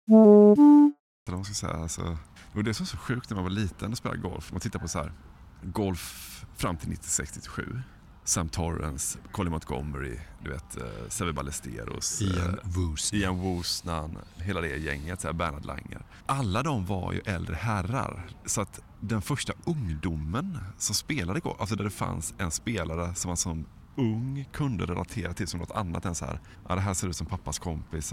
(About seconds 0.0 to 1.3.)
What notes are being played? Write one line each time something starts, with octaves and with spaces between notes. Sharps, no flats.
A3
G#3
D4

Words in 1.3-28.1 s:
eller vad man ska säga. Alltså, och det som är så sjukt när man var liten och spelade golf. Man tittar på så här, golf fram till 96-97. Sam Torrance, Colin Montgomery, du vet, uh, Seve Ballesteros. Ian eh, Woosnam. Ian Woosnan, hela det gänget, så här, Bernhard Langer. Alla de var ju äldre herrar. Så att den första ungdomen som spelade golf, alltså där det fanns en spelare som man som ung kunde relatera till som något annat än så här, ja det här ser ut som pappas kompis